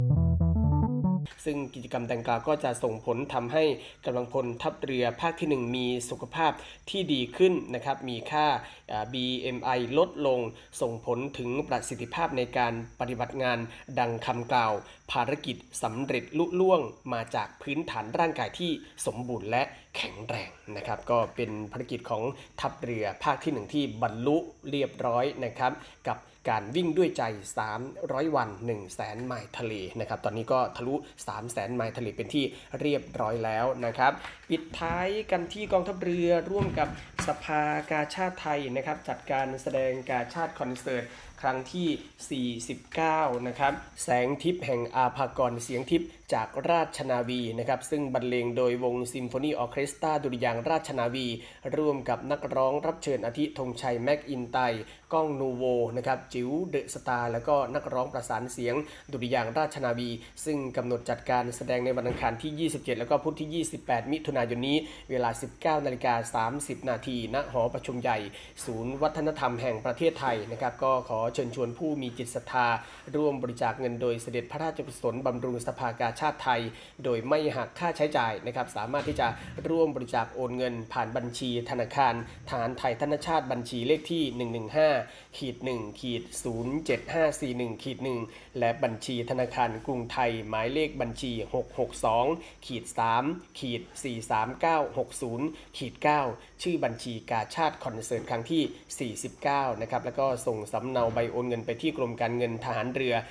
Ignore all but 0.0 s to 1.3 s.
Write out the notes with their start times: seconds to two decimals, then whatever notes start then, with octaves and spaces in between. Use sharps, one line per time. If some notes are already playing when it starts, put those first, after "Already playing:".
Already playing: B2
0.10 D3
0.16 E2 E3
0.40 E2 E3
0.55 A3
0.64 D3
0.72 D4
0.83 A3
0.87 D3 B3
1.04 F#3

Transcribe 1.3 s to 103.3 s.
ซึ่งกิจกรรมดังกล่าวก็จะส่งผลทำให้ กำลังพลทัพเรือภาคที่ 1 มีสุขภาพ ที่ดีขึ้นนะครับมีค่า BMI ลดลง ส่งผลถึงประสิทธิภาพในการปฏิบัติงานดังคำกล่าวภารกิจสำเร็จลุล่วงมาจากพื้นฐานร่างกายที่สมบูรณ์และแข็งแรงนะครับ ก็เป็นภารกิจของ ทัพเรือภาคที่ 1 ที่บรรลุ เรียบร้อยนะครับกับการวิ่งด้วยใจ 300 วัน 1 0 0 0 0แสนไมล์ทะเลนะครับ ตอนนี้ก็ทะลุ 3 0 0แสนไมล์ทะเลเป็นที่ เรียบร้อยแล้วนะครับปิดท้ายกันที่กองทัพเรือร่วมกับสภากาชาดไทยนะครับ จัดการแสดงกาชาดคอนเสิร์ต ครั้งที่ 49 นะครับ แสงทิพย์แห่งอาภากรเสียงทิพย์จากราชนาวีนะครับซึ่งบรรเลงโดยวงซิมโฟนีออเคสตราดุริยางค์ราชนาวีร่วมกับนักร้องรับเชิญอาทิธงไชยแมคอินไตย์ก้องนูโวนะครับจิ๋วเดอะสตาร์แล้วก็นักร้องประสานเสียงดุริยางราชนาวี ซึ่งกำหนดจัดการแสดงในวันอังคารที่ 27 แล้วก็พุธที่ 28 มิถุนายนนี้ เวลา 19นาฬิกา30 นาทีณหอประชุมใหญ่ ศูนย์วัฒนธรรมแห่งประเทศไทยนะครับก็ขอเชิญชวนผู้มีจิตศรัทธาร่วมบริจาคเงินโดยเสด็จพระราชกุศลบำรุงสภากาชาติไทยโดยไม่หักค่าใช้จ่ายนะครับสามารถที่จะร่วมบริจาคโอนเงิน ผ่านบัญชีธนาคารทหารไทยธนชาติบัญชีเลขที่ 115ขีด1ขีด 07541ขีด 1และบัญชีธนาคารกรุงไทยหมายเลขบัญชี 662ขีด 3ขีด 43960ขีด 9ชื่อบัญชีกาชาติคอนเสิร์ตครั้งที่ 49 นะครับ แล้วก็ส่งสำเนาใบโอนเงินไปที่กรมการเงินทหารเรือ